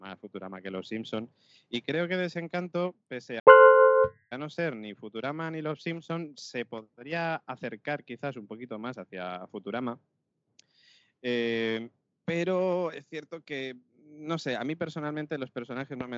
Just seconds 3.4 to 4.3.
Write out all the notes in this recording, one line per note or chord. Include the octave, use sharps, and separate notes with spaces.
A4 C5 C6 F6 F#6